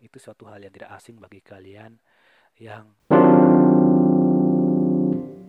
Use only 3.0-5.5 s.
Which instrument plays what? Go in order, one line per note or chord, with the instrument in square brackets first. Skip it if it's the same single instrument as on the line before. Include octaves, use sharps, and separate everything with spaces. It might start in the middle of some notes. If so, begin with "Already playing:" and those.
[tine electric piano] D#3 F#3 C4 D4 F4 G4